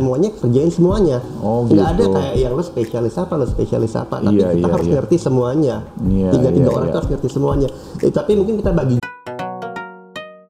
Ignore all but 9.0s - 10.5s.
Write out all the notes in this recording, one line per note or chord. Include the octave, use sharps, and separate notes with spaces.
B4
B2
F#3
A#3
A#4
D#5